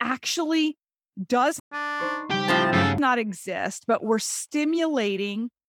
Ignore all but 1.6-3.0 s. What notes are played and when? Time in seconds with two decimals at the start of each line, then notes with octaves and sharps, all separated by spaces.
1.73 D4 D#7
1.99 D#4 C5 C#6
2.30 C#3 G3 G4 G5
2.48 A2 F3 C4 A5
2.73 G2 C#3 F#3 A3 A4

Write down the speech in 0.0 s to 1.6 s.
actually does